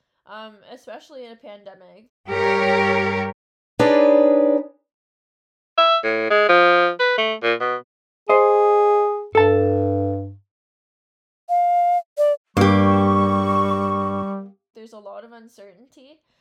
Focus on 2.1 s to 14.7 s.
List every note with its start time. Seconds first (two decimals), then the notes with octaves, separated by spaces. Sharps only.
2.29 G2 G4 A#4 C#5
3.79 D4 D#4 G#4 B4 C#5 D5
5.78 E5
6.04 A2
6.30 G#3
6.49 F3
7.00 B4
7.18 A3
7.43 A#2
7.60 B2
8.29 G#4 C5 D#5
9.35 G2 A4 A5
11.49 F5
12.18 D5
12.57 G2 G3 A#3 G4 C#6